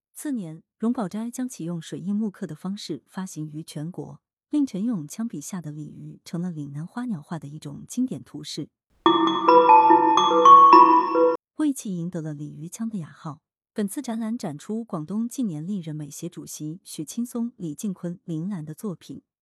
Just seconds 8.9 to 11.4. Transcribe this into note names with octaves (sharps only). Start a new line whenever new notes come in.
E4 D6
D6
B4 B5
A5
E4
D6
B4
C#6
E4 B5
B4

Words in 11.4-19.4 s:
为其赢得了“鲤鱼枪”的雅号。本次展览展出广东近年历任美协主席许青松、李进坤、林兰的作品，